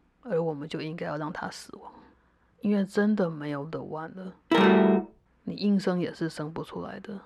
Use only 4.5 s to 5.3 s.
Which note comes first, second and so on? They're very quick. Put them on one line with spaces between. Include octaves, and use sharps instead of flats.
E4 A#4 G3 A3 F#4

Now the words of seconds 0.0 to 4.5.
而我们就应该要让它死亡。因为真的没有的玩了，